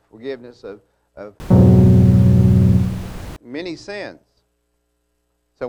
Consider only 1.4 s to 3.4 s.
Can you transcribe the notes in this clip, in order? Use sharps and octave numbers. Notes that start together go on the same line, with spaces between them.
F2 G#2 B2 F#3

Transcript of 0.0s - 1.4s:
forgiveness of, of